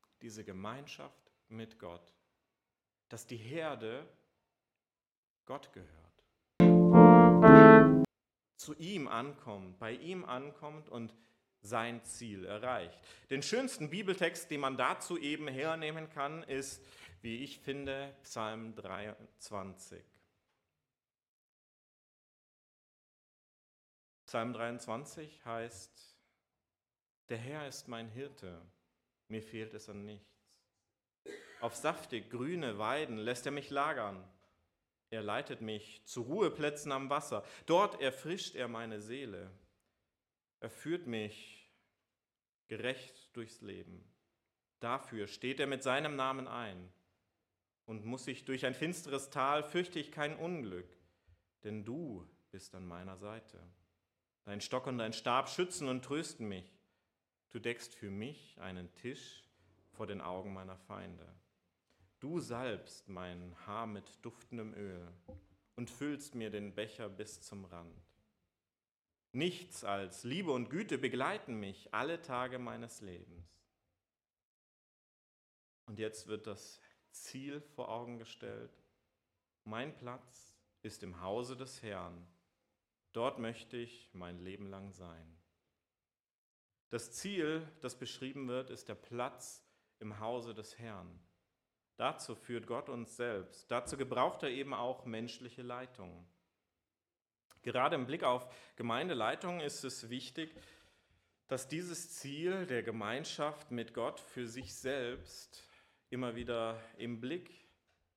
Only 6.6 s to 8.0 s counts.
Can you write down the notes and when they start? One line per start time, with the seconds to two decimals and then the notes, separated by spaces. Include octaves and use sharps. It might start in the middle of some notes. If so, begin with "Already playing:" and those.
Already playing: F3 A3 D4
6.93 F3 A3 A#3 D4
7.43 D#3 G#3 A3 C4 E4